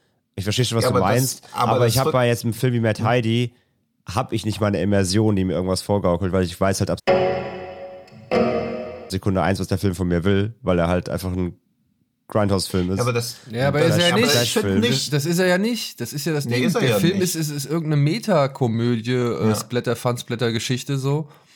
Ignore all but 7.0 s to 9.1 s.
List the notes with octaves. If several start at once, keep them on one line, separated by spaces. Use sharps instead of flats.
F#2 C#3 F#3 C#4 E4
E2 B2 A#3 D#4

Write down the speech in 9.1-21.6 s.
Sekunde eins, was der Film von mir will, weil er halt einfach ein Grindhouse-Film ist. Ja, aber das, Ja, aber das, ist er ja nicht. Ich nicht, Das ist er ja nicht. Das ist ja das Nee, Ding. ist er Der ja Film nicht. ist, ist, ist irgendeine Metakomödie, äh, Ja. Splatter, Fun-Splatter-Geschichte so,